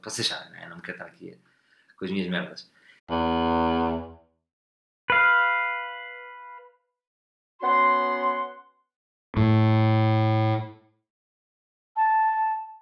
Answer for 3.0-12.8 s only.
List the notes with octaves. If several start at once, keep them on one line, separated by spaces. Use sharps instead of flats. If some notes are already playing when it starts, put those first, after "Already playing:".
E2
B4 F5
B3 C#4 F#4 F#5 C6
A2
A5